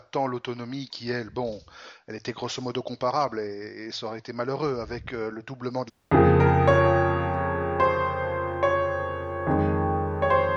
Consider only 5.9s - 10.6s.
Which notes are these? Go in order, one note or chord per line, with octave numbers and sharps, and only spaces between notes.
F2 C#3 F3 A#3 G#4
A#4
C#5
C5
C#5
F2 D#3 G#3
C#5
C5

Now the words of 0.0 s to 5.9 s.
tant l'autonomie qui, elle, bon, elle était grosso modo comparable et, ça aurait été malheureux avec euh, le doublement de